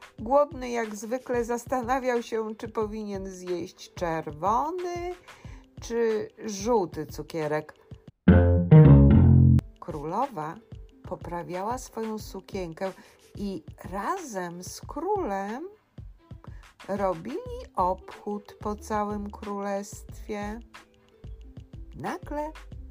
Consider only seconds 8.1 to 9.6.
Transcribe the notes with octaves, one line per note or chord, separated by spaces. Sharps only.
F2
D#3
C#2
F1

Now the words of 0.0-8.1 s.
głodny jak zwykle, zastanawiał się, czy powinien zjeść czerwony czy żółty cukierek.